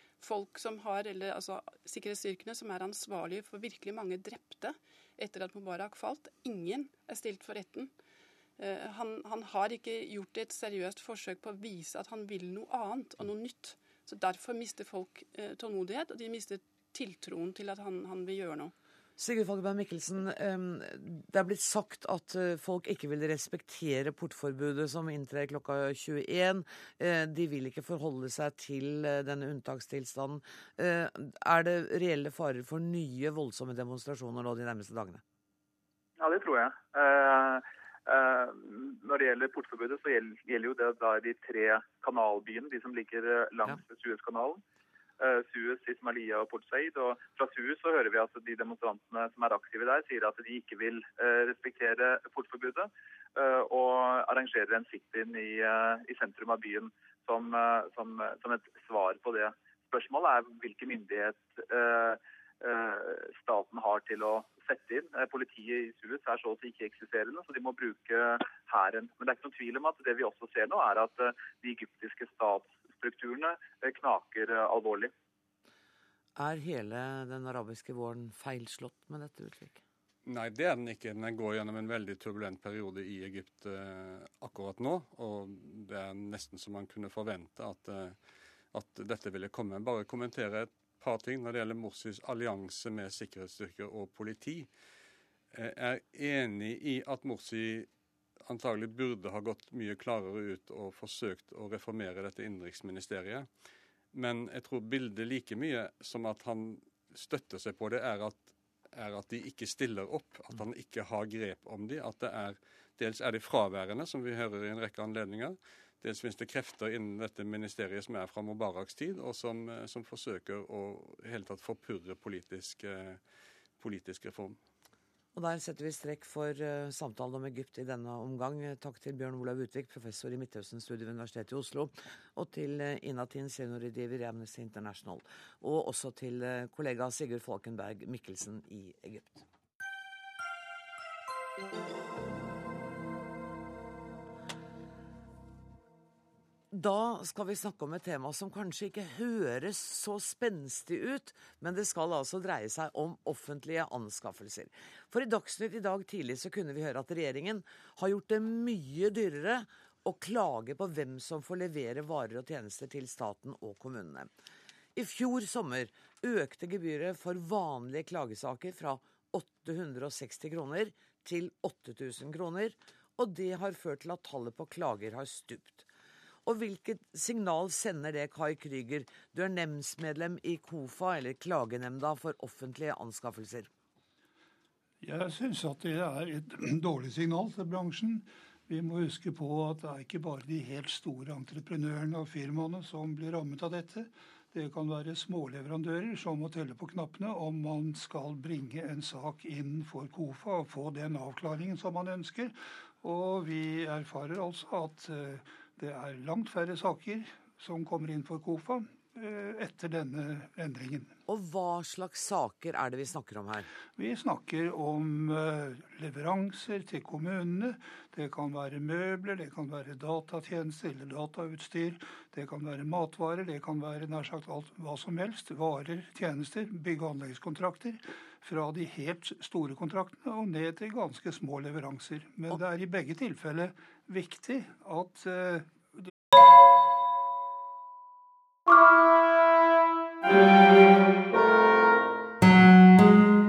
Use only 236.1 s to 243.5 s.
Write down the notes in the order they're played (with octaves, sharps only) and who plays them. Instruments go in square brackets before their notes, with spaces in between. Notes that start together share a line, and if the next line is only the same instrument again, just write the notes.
[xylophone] C#5 F5 [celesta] B5
[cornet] E4 [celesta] C#6 D6 F6
[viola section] F#3 G3 [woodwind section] F4 F5 G5
[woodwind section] C2 F2 A3 A#4
[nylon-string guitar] F#3
G#3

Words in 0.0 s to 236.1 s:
Folk som har, eller altså Sikkerhetsstyrkene som er ansvarlige for virkelig mange drepte etter at Mubarak falt. Ingen er stilt for retten. Uh, han, han har ikke gjort et seriøst forsøk på å vise at han vil noe annet og noe nytt. Så Derfor mister folk uh, tålmodighet, og de mister tiltroen til at han, han vil gjøre noe. Sigurd Fagerberg Mikkelsen, det er blitt sagt at eh, folk ikke vil respektere portforbudet som inntrer klokka 21. Eh, de vil ikke forholde seg til eh, denne unntakstilstanden. Er det reelle farer for nye voldsomme demonstrasjoner nå de nærmeste dagene? Ja, det tror jeg. Når det gjelder portforbudet, så gjelder jo det da de tre kanalbyene, de som ligger langs ja. Suezkanalen. Eh, Suez, Ismailia og Port Said. Og fra Suez så hører vi at de demonstrantene som er aktive der, sier at de ikke vil eh, respektere portforbudet. Eh, og arrangerer en sit-in i, i, sentrum av byen som, som, som, et svar på det. Spørsmålet er hvilken myndighet staten har til å sette inn. Politiet i Suez er så å si ikke-eksisterende, så de må bruke hæren. Men det er ikke noen tvil om at det vi også ser nå, er at de egyptiske stats strukturene eh, knaker eh, alvorlig. Er hele den arabiske våren feilslått med dette uttrykket? Nei, det er den ikke. Den går gjennom en veldig turbulent periode i Egypt eh, akkurat nå. Og det er nesten som man kunne forvente at, at, dette ville komme. Bare kommentere et par ting når det gjelder Morsis allianse med sikkerhetsstyrker og politi. Jeg er enig i at Morsi antagelig burde ha gått mye klarere ut og forsøkt å reformere dette innenriksministeriet. Men jeg tror bildet like mye som at han støtter seg på det, er at, er at de ikke stiller opp. At han ikke har grep om de, at det er, Dels er de fraværende, som vi hører i en rekke anledninger. Dels finnes det krefter innen dette ministeriet som er fra Mubaraks tid, og som, som forsøker å hele tatt forpurre politisk, eh, politisk reform. Og Der setter vi strekk for uh, samtalen om Egypt i denne omgang. Takk til Bjørn Olav Utvik, professor i Midtøsten-studiet ved Universitetet i Oslo, og til uh, Inatin, seniorrådgiver i Amnesty International, og også til uh, kollega Sigurd Falkenberg Mikkelsen i Egypt. Da skal vi snakke om et tema som kanskje ikke høres så spenstig ut, men det skal altså dreie seg om offentlige anskaffelser. For i Dagsnytt i dag tidlig så kunne vi høre at regjeringen har gjort det mye dyrere å klage på hvem som får levere varer og tjenester til staten og kommunene. I fjor sommer økte gebyret for vanlige klagesaker fra 860 kroner til 8000 kroner, og det har ført til at tallet på klager har stupt. Og hvilket signal sender det, Kai Krüger? Du er nemndsmedlem i KOFA, eller Klagenemnda for offentlige anskaffelser. Jeg syns at det er et dårlig signal til bransjen. Vi må huske på at det er ikke bare de helt store entreprenørene og firmaene som blir rammet av dette. Det kan være småleverandører som må telle på knappene om man skal bringe en sak inn for KOFA og få den avklaringen som man ønsker. Og vi erfarer altså at eh, det er langt færre saker som kommer inn for KOFA etter denne endringen. Og hva slags saker er det vi snakker om her? Vi snakker om eh, leveranser til kommunene. Det kan være møbler, det kan være datatjenester eller datautstyr. Det kan være matvarer, det kan være nær sagt alt hva som helst. Varer, tjenester, bygge- og anleggskontrakter. Fra de helt store kontraktene og ned til ganske små leveranser. Men det er i begge tilfeller viktig at eh,